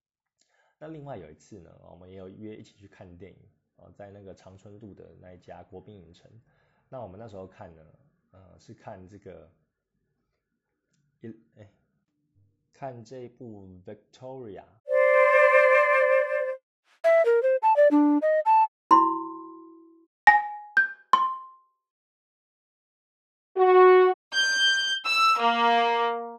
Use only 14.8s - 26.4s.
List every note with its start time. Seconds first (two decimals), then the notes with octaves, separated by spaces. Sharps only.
14.86 C5 D5
17.04 E5
17.25 A#4
17.43 C5
17.62 A5
17.76 D5
17.91 D4
18.22 D#5
18.46 A5
18.91 E4 F#4 B5 C6
20.27 G#5 A#6
20.77 G6
21.13 C6
23.57 F#4
24.33 G6
25.05 E6
25.39 A#3